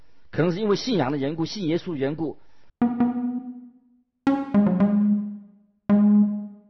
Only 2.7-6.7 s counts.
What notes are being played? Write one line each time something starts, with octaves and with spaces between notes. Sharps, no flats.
B3
B3
C#4
G#3
F#3
G#3
G#3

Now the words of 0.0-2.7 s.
可能是因为信仰的缘故，信耶稣的缘故，